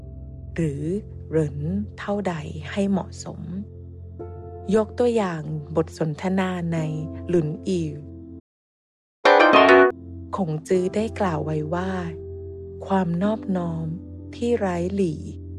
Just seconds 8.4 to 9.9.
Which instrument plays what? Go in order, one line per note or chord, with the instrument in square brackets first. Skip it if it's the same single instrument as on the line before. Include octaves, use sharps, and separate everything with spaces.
[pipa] C4 D4 G5 [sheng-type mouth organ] G#4 B4 F#5
[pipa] E3 D5 G5 [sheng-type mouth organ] D#4 F4 C5
[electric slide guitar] C#4 A#4 E5 [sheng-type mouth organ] F#4 A4 [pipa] D#5 C6
[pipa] B3 [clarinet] F#4 [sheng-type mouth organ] F#6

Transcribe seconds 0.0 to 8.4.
หรือเหรินเท่าใดให้เหมาะสมยกตัวอย่างบทสนทนาในหลุนอิว